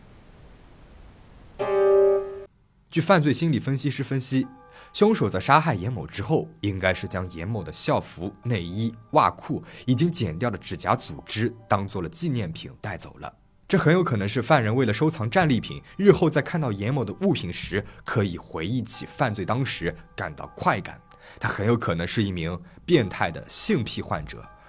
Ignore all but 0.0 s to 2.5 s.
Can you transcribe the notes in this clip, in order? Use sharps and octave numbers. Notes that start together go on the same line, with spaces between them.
G3 G#3 C#4 G4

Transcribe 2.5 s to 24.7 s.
据犯罪心理分析师分析。凶手在杀害严某之后，应该是将严某的校服、内衣、袜裤已经剪掉的指甲组织当做了纪念品带走了。这很有可能是犯人为了收藏战利品，日后在看到严某的物品时，可以回忆起犯罪当时感到快感。他很有可能是一名变态的性癖患者，